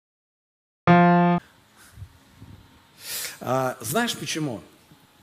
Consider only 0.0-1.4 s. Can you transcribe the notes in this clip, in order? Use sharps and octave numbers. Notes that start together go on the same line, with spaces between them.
F3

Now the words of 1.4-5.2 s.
А, знаешь почему?